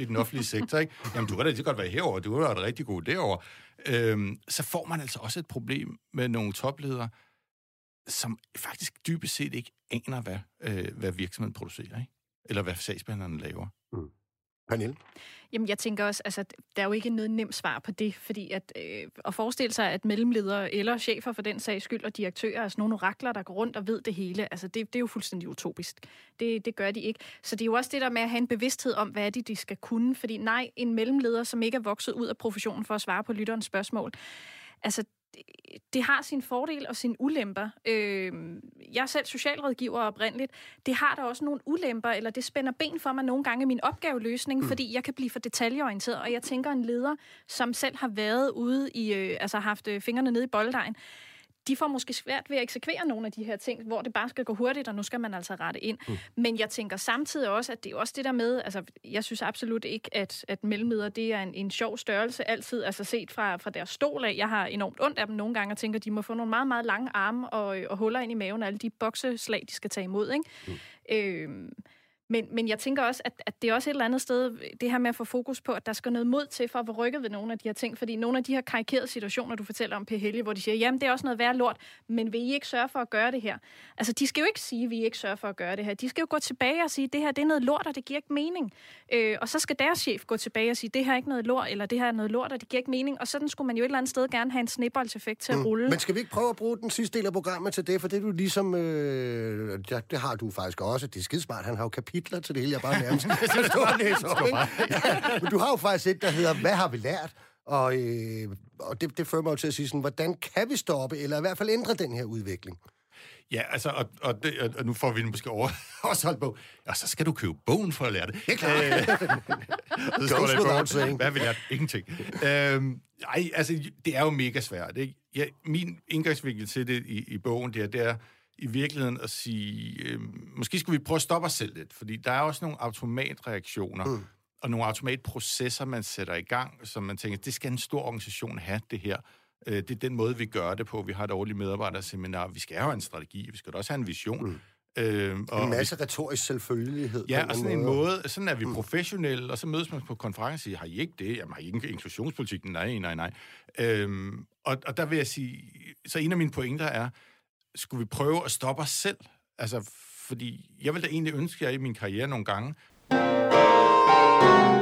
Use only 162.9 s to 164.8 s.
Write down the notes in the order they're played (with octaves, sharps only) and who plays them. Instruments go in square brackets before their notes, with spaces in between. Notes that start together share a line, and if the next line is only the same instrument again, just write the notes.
[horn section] A#2 [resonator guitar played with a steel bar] C4
[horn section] D#3 A3 A#3 [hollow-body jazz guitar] E4 G#4 D5 [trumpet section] C5 A#5
[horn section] D3 A#4 [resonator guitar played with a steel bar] A4 G5
[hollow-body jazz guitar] C3 G#3 A#3 [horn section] F#4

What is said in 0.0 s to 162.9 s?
den offentlige sektor. Ikke? Jamen, du kan da godt være herover, du kan da rigtig god derovre. Øhm, så får man altså også et problem med nogle topledere, som faktisk dybest set ikke aner, hvad, øh, hvad virksomheden producerer, ikke? eller hvad sagsbehandlerne laver. Mm. Pernille? Jamen, jeg tænker også, altså, der er jo ikke noget nemt svar på det, fordi at, øh, at forestille sig, at mellemledere eller chefer for den sags skyld og direktører er sådan nogle orakler, der går rundt og ved det hele, altså det, det er jo fuldstændig utopisk. Det, det gør de ikke. Så det er jo også det der med at have en bevidsthed om, hvad er det, de skal kunne, fordi nej, en mellemleder, som ikke er vokset ud af professionen for at svare på lytterens spørgsmål, altså det har sin fordel og sine ulemper. Øh, jeg er selv socialrådgiver oprindeligt. Det har der også nogle ulemper, eller det spænder ben for mig nogle gange i min opgaveløsning, mm. fordi jeg kan blive for detaljeorienteret, og jeg tænker en leder, som selv har været ude i, øh, altså haft øh, fingrene nede i bolddejen, de får måske svært ved at eksekvere nogle af de her ting, hvor det bare skal gå hurtigt, og nu skal man altså rette ind. Mm. Men jeg tænker samtidig også, at det er også det der med, altså jeg synes absolut ikke, at, at mellemledere, det er en, en sjov størrelse altid, altså set fra, fra deres stol af. Jeg har enormt ondt af dem nogle gange, og tænker, at de må få nogle meget, meget lange arme og, og huller ind i maven, og alle de bokseslag, de skal tage imod. Ikke? Mm. Øh, men, men jeg tænker også, at, at det er også et eller andet sted, det her med at få fokus på, at der skal noget mod til for at få rykket ved nogle af de her ting. Fordi nogle af de her karikerede situationer, du fortæller om, P. Helge, hvor de siger, jamen det er også noget værd lort, men vil I ikke sørge for at gøre det her? Altså de skal jo ikke sige, at vi ikke sørger for at gøre det her. De skal jo gå tilbage og sige, at det her det er noget lort, og det giver ikke mening. Øh, og så skal deres chef gå tilbage og sige, det her er ikke noget lort, eller det her er noget lort, og det giver ikke mening. Og sådan skulle man jo et eller andet sted gerne have en snibboldseffekt til at mm. rulle. Men skal vi ikke prøve at bruge den sidste del af programmet til det? For det du ligesom, øh, det, har du faktisk også. Det er skidesmart. Han har jo kapitler til det hele. Jeg bare nærmest ja, men du har jo faktisk et, der hedder, hvad har vi lært? Og, øh, og det, det fører mig jo til at sige sådan, hvordan kan vi stoppe, eller i hvert fald ændre den her udvikling? Ja, altså, og, og, det, og nu får vi måske over, også holdt på, og så skal du købe bogen for at lære det. Det er klart. Øh, så står der bogen, hvad har vi lært? Ingenting. Øhm, ej, altså, det er jo mega svært. Ikke? Ja, min indgangsvinkel til det i, i bogen, det er, det er, i virkeligheden at sige, øh, måske skulle vi prøve at stoppe os selv lidt, fordi der er også nogle automatreaktioner, mm. og nogle automatprocesser, man sætter i gang, som man tænker, det skal en stor organisation have, det her. Øh, det er den måde, vi gør det på. Vi har et årligt medarbejderseminar. Vi skal have en strategi. Vi skal også have en vision. Mm. Øh, og en masse vi, retorisk selvfølgelighed. Ja, og sådan en måde, sådan er vi mm. professionelle, og så mødes man på konference og siger, har I ikke det? Jamen, har I ikke inklusionspolitik? Nej, nej, nej. Øhm, og, og der vil jeg sige, så en af mine pointer er, skulle vi prøve at stoppe os selv? Altså, fordi jeg ville da egentlig ønske, at jeg i min karriere nogle gange,